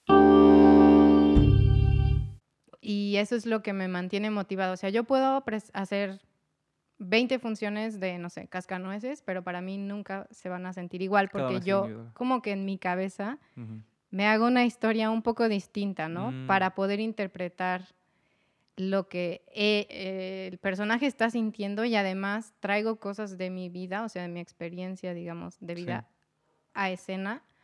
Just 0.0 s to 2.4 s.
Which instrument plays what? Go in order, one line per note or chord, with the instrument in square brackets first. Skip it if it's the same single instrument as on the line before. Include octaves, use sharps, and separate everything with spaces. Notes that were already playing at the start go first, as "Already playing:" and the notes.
[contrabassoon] D2 [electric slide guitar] G4
[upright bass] G#1 C#2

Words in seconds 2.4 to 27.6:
y eso es lo que me mantiene motivado. O sea, yo puedo hacer 20 funciones de, no sé, cascanueces, pero para mí nunca se van a sentir igual porque yo, individual. como que en mi cabeza. Me hago una historia un poco distinta, ¿no? Mm. Para poder interpretar lo que eh, eh, el personaje está sintiendo y además traigo cosas de mi vida, o sea, de mi experiencia, digamos, de Sí. vida a escena